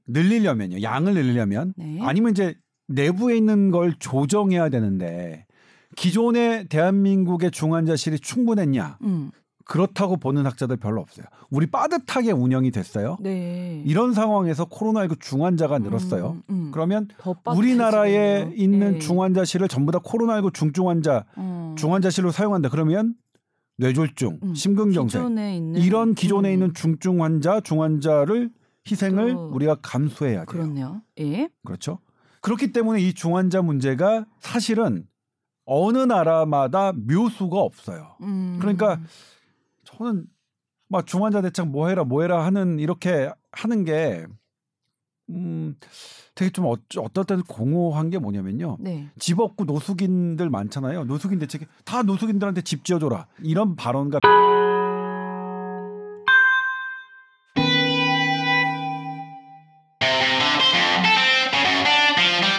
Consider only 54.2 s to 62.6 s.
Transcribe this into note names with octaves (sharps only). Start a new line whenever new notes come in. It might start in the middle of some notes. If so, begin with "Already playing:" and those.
F#3 G#4 B5 F#6
C6 G6
D#3 B3 C#4 B4 G5
C3
C3
D3
C5
F2
A4
C4
C#3
F#2
D4
F3
G3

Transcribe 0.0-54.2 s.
늘리려면요. 양을 늘리려면 네. 아니면 이제 내부에 있는 걸 조정해야 되는데 기존의 대한민국의 중환자실이 충분했냐? 음. 그렇다고 보는 학자들 별로 없어요. 우리 빠듯하게 운영이 됐어요. 네. 이런 상황에서 코로나19 중환자가 늘었어요. 음, 음. 그러면 더 우리나라에 빠듯해지네요. 있는 네. 중환자실을 전부 다 코로나19 중증환자 음. 중환자실로 사용한다. 그러면 뇌졸중, 음. 심근경색 기존에 있는 이런 기존에 음. 있는 중증 환자, 중환자를 희생을 또 우리가 감수해야 돼요. 그렇네요. 예. 그렇죠. 그렇기 때문에 이 중환자 문제가 사실은 어느 나라마다 묘수가 없어요. 음. 그러니까 저는 막 중환자 대책 뭐 해라 뭐 해라 하는 이렇게 하는 게 음, 되게 좀 어쩌, 어떨 때는 공허한 게 뭐냐면요. 네. 집 없고 노숙인들 많잖아요. 노숙인 대책에 다 노숙인들한테 집 지어줘라. 이런 발언과